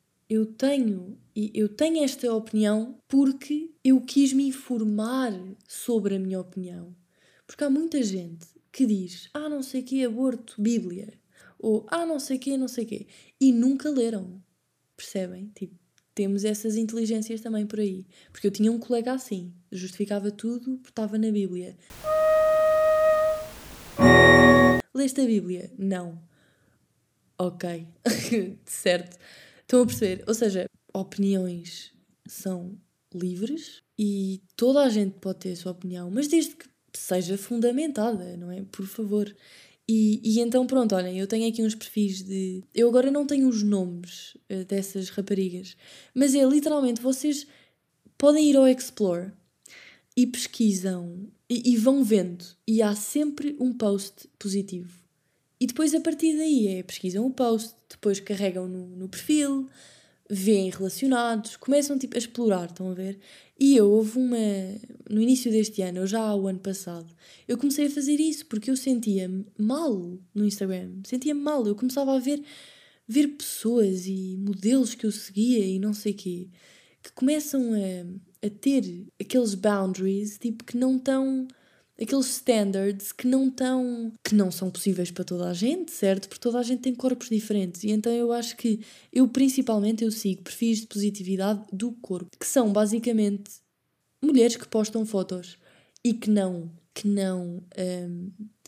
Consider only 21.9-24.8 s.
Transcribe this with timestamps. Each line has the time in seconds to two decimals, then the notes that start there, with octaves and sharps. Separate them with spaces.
22.07 D#5
24.00 E2 B2 C#5 A#6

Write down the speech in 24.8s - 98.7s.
Leste a Bíblia? Não ok, certo. Estão a perceber? Ou seja, opiniões são livres e toda a gente pode ter a sua opinião, mas desde que seja fundamentada, não é? Por favor. E, e então, pronto, olhem, eu tenho aqui uns perfis de. Eu agora não tenho os nomes uh, dessas raparigas, mas é literalmente vocês podem ir ao Explore e pesquisam e, e vão vendo, e há sempre um post positivo. E depois a partir daí é pesquisam o post, depois carregam no, no perfil, veem relacionados, começam tipo a explorar, estão a ver? E eu houve uma. No início deste ano, ou já o ano passado, eu comecei a fazer isso porque eu sentia-me mal no Instagram. Sentia-me mal. Eu começava a ver, ver pessoas e modelos que eu seguia e não sei quê, que começam a, a ter aqueles boundaries tipo que não estão aqueles standards que não tão que não são possíveis para toda a gente, certo? Porque toda a gente tem corpos diferentes e então eu acho que eu principalmente eu sigo perfis de positividade do corpo, que são basicamente mulheres que postam fotos e que não que não um,